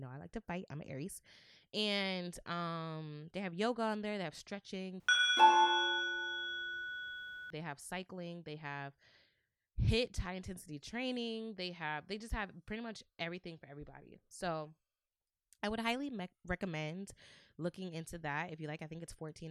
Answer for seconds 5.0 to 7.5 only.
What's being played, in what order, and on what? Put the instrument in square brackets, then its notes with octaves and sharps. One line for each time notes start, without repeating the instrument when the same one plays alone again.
[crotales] F#6
[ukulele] F4 C#5 A5